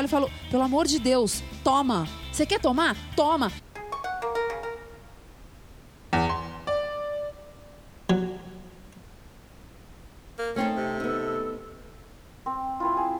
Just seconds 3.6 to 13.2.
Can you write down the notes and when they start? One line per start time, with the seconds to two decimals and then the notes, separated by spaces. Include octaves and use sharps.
3.75 G#4
3.92 C#6
4.04 F#5
4.22 A#3
4.35 A#4
4.50 C#3
4.63 A#4
6.13 E2
6.29 C6
6.67 D5
8.10 F#3
10.38 A#3
10.56 A3 C4 C#4 D#4 A4
10.77 C3
11.00 B3 D#4 A4 E6
12.46 C4
12.80 C4 E4 F4
12.97 G#4